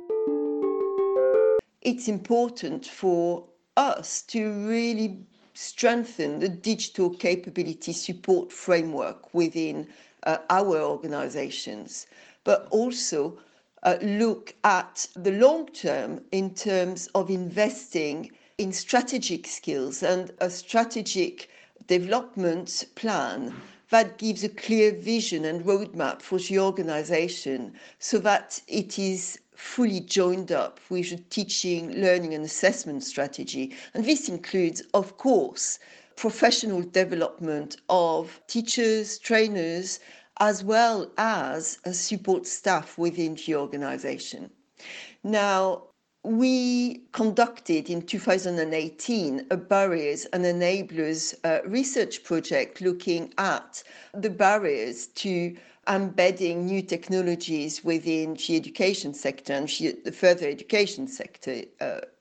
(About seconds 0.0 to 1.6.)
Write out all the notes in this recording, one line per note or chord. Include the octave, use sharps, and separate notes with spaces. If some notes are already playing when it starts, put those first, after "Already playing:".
Already playing: F4
A4
D4
A4
G4
G4
G4
C5
A4